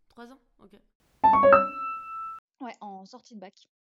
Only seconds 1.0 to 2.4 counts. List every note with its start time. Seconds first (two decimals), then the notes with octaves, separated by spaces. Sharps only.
1.24 A5
1.33 C#6
1.43 C#5
1.53 E6